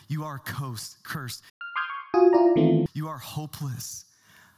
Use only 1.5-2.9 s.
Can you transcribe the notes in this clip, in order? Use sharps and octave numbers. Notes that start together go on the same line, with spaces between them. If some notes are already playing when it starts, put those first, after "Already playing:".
F6
C6 D6 D#6 F6 G6 G#6
C#6
F4 F#4 G#5 D#6
E4 F4 D5 A#5
D#3 E3 A3 B3 C4 F4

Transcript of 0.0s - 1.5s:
You are cursed.